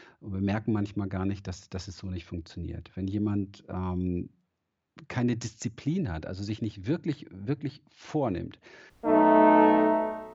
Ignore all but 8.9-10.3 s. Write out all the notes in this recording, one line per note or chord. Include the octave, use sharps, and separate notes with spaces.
B1 A3 D#4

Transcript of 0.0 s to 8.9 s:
Und wir merken manchmal gar nicht, dass, dass es so nicht funktioniert. Wenn jemand ähm, keine Disziplin hat, also sich nicht wirklich, wirklich vornimmt,